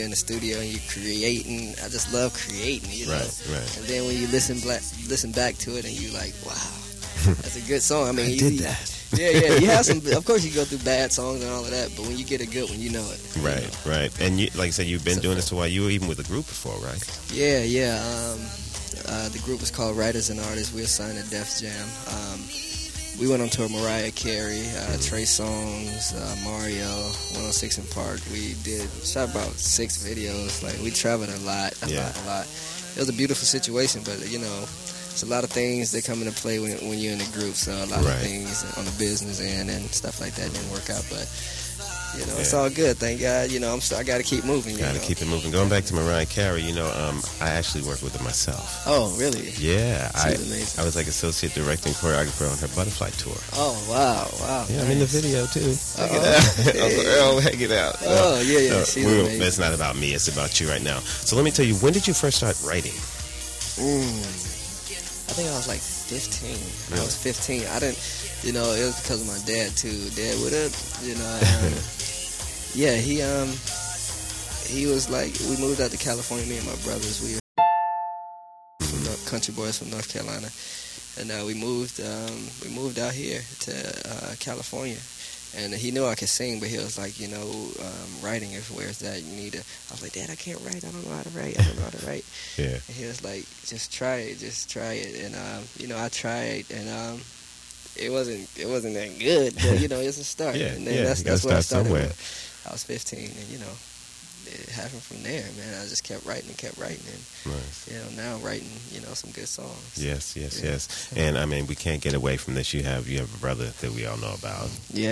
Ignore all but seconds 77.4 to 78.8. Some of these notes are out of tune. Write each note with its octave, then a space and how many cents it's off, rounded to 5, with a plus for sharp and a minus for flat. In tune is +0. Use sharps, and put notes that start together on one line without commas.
F5 -5 A5 +0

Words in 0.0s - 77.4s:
in the studio and you're creating. I just love creating. You know. Right, right. And then when you listen black, listen back to it, and you're like, wow, that's a good song. I mean, I you, did that. Yeah, yeah. You have some. Of course, you go through bad songs and all of that, but when you get a good one, you know it. you Right, know. right. And you, like I said, you've been So- doing this a while. You were even with a group before, right? Yeah, yeah. Um, uh, the group was called Writers and Artists. We were signed to Def Jam. Um, we went on tour Mariah Carey, uh, Trey Songz, uh, Mario, 106 & Park. We did shot about six videos. Like we traveled a lot, a Yeah. lot, a lot. It was a beautiful situation, but you know, it's a lot of things that come into play when, when you're in a group. So a lot Right. of things on the business end and stuff like that didn't work out, but. You know, it's all good. Thank God. You know, I'm. st- I got to keep moving. Got to keep it moving. Going back to Mariah Carey, you know, um, I actually worked with her myself. Oh, really? Yeah, I, I was like associate directing choreographer on her Butterfly tour. Oh, wow, wow. Yeah, I'm in the video too. Check it Uh-oh. out. Uncle Earl, hang it out. Oh, yeah, yeah, she's we- it's not about me. It's about you right now. So let me tell you, when did you first start writing? Mm. I think I was like 15. I was 15. I didn't, you know, it was because of my dad too. Dad would have, you know, um, yeah, he um, he was like, we moved out to California. Me and my brothers, we were